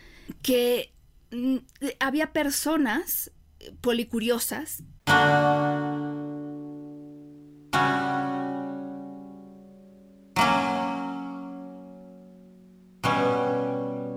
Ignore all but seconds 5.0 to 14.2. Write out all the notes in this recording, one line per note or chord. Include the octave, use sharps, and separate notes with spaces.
D3 A#3 D4 F#4
C#3 G3 C#4 F#4
F#3 A#3 C#4
B2 G3 C#4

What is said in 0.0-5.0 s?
que mm, había personas eh, policuriosas